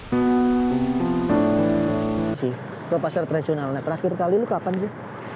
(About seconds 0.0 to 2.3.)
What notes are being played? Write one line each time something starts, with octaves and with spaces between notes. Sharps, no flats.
B2 B3
C3
F3
A2 D4
E3
A2
E3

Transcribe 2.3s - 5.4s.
sih ke pasar tradisional. Nah terakhir kali lu kapan sih?